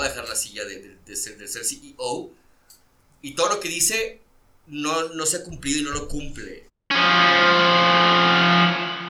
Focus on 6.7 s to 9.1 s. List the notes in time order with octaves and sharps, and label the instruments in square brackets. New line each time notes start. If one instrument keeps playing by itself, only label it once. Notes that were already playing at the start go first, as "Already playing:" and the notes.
[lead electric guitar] F3 C#4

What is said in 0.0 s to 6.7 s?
va a dejar la silla de, de- de ser, de ser CEO. Y todo lo que dice no, no se ha cumplido y no lo cumple.